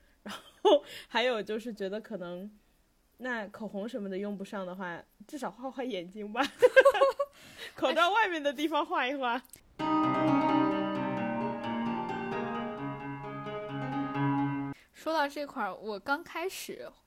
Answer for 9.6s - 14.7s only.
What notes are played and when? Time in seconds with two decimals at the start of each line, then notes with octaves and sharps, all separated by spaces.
9.79 G3 D#4
10.03 C3
10.14 D#4
10.26 C3 C#4
10.41 D#4
10.49 G3
10.71 G3
10.95 C3
11.17 A#2
11.41 G#3
11.64 A#2
11.85 F3 G4
12.09 A#2 G4
12.31 G#3 A#3
12.55 G#3
12.77 C#3
13.00 C#3
13.23 G#3
13.46 G#3
13.69 C#3
13.82 C4
13.92 G#3 C#4
14.14 C#3
14.38 C#3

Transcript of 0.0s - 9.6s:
然后还有就是觉得可能。那口红什么的用不上的话，至少画画眼睛吧，口罩外面的地方画一画。